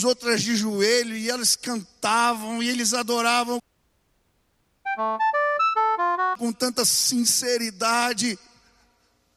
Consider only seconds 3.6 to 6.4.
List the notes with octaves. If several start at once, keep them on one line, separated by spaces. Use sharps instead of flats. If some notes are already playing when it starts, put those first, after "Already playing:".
G5
A3
A5
D5
E6
A4
F4
F#4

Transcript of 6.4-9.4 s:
com tanta sinceridade,